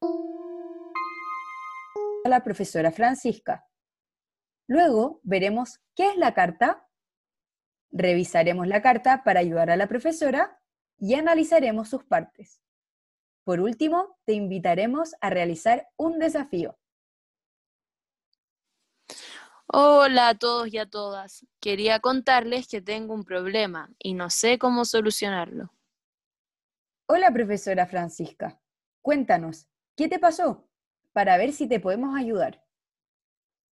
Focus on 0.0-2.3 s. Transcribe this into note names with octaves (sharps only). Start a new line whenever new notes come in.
E4 F4
C6 D#6 C7
G#4